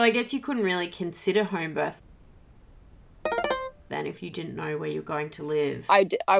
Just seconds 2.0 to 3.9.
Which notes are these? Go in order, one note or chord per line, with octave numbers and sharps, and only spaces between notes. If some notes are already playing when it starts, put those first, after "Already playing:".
D#5
A#4
F5
D5
C5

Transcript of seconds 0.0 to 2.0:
I guess you couldn't really consider home birth